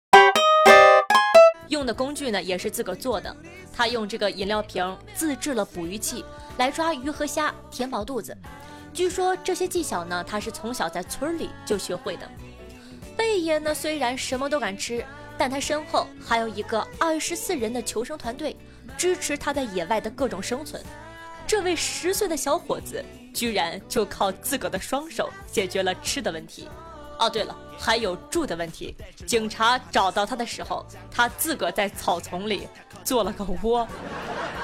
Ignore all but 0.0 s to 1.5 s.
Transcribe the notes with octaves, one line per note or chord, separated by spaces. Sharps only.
G4 C#5 G5 B5
D#5
G4 C5 D5 D#5
G#5 C6
E5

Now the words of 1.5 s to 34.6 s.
用的工具呢也是自个儿做的。他用这个饮料瓶自制了捕鱼器来抓鱼和虾，填饱肚子。据说这些技巧呢，他是从小在村里就学会的。贝爷呢虽然什么都敢吃，但他身后还有一个二十四人的求生团队，支持他在野外的各种生存。这位十岁的小伙子居然就靠自个的双手解决了吃的问题。哦，对了，还有住的问题。警察找到他的时候，他自个在草丛里做了个窝。